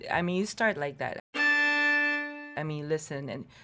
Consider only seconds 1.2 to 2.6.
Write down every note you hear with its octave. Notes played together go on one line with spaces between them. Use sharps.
D4 A5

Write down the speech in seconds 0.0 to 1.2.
I mean, you start like that.